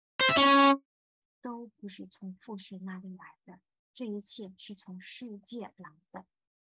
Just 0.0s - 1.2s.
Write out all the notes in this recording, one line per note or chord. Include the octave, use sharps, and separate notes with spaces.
C5
E5
C#4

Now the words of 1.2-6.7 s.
都不是从父神那里来的，这一切是从世界来的。